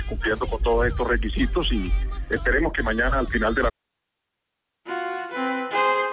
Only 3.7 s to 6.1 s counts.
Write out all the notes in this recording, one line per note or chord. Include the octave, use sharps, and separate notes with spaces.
F4 F#4
C4 B4
G#4 C5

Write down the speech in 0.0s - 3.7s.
cumpliendo con todos estos requisitos y esperemos que mañana al final de la